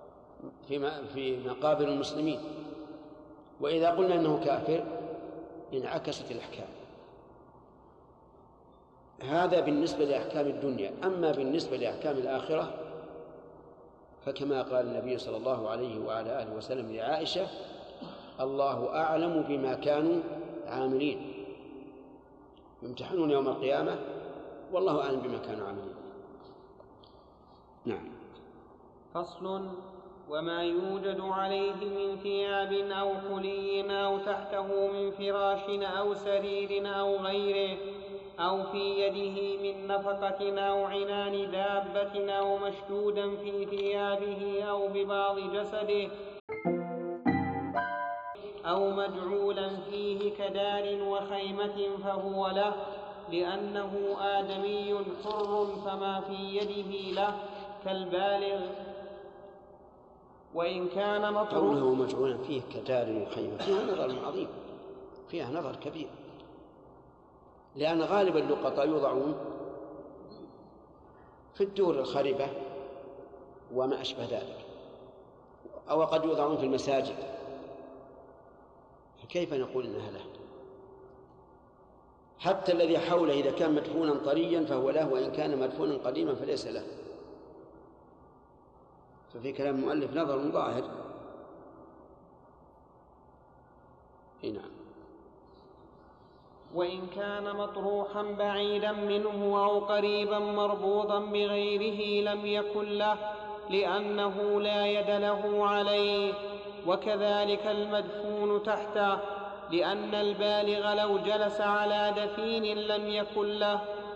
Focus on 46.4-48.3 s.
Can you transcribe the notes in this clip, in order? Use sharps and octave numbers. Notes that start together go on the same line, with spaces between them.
A4 C7
F3 B3 F4
F#2 C3 D#3 G5 B6
D5 F5 B5 F#6 G6